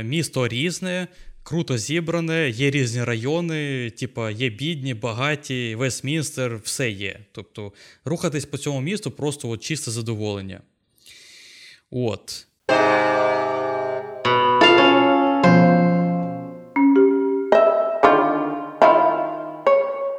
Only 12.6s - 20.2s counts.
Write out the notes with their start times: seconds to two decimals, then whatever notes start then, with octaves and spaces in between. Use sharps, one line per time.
12.69 G#2 C3 C5
14.25 B2
14.61 F4 A4 F5
14.78 C#4
15.43 B2 F3 C5
16.76 C#4
16.96 G4
17.52 D#5 E5
18.03 D3 D#3 F4
18.82 D#3 E4 F4
19.67 C#5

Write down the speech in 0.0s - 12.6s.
місто різне, круто зібране, є різні райони, типу, є бідні, багаті, Вестмінстер, все є. Тобто, рухатись по цьому місту просто от чисте задоволення. От.